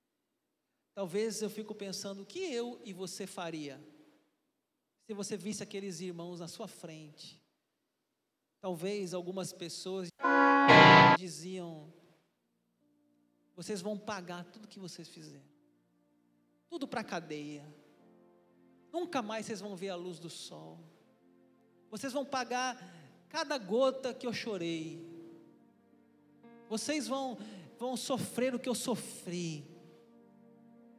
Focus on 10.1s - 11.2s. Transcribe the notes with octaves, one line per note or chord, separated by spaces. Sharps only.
C#4 F4 B4
B1 C3 D#3 B3 E4 F4 A#4 A5